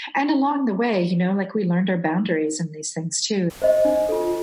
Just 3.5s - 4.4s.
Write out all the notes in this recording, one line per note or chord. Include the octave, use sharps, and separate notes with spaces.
C5 D#5
D4
F4 A4